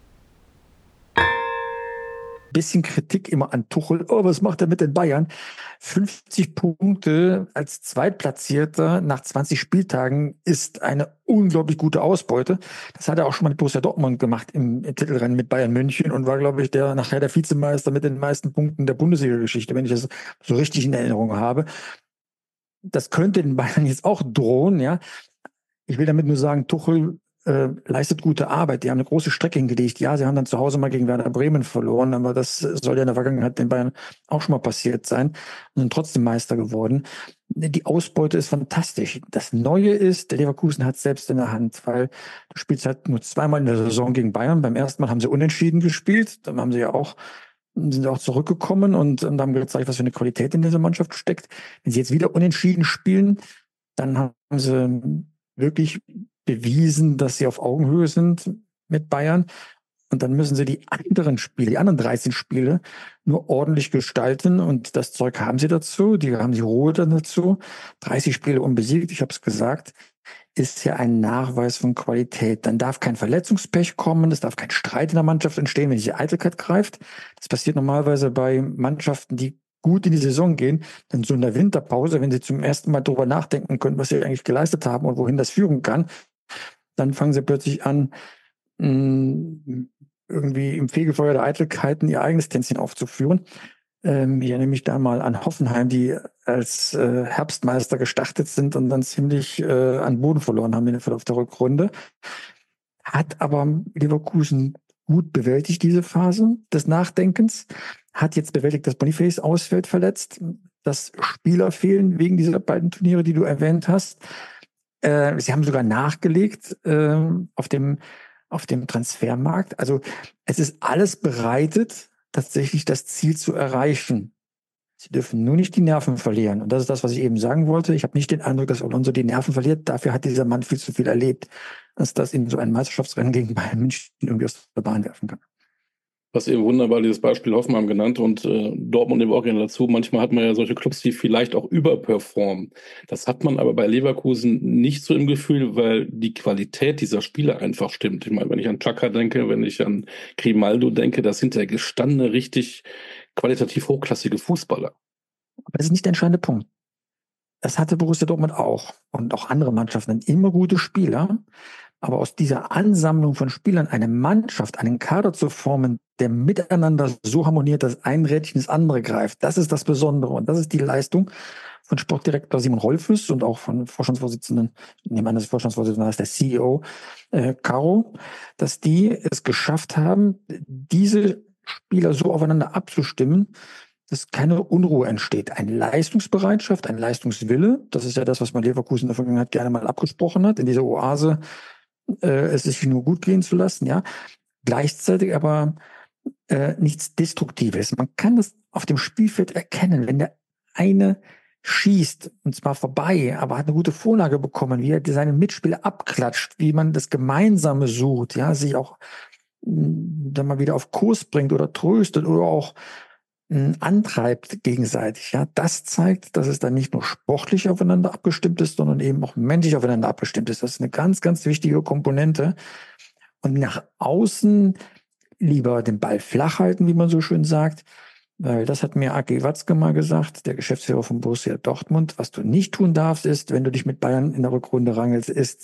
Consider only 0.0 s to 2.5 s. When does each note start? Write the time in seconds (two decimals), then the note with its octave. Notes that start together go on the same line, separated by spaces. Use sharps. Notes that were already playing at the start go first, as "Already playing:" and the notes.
1.18 A#4 C5 G#6 A6